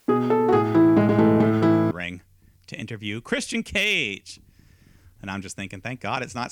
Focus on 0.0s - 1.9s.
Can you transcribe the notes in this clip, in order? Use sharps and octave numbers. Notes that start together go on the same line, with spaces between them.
B2 G#4
A4
F#4
A2 G#4
E3 E4
A2 G#3
G#3
E3 A3
A2 A3
E3 E4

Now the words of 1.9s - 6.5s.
ring to interview Christian Cage, and I'm just thinking, thank God it's not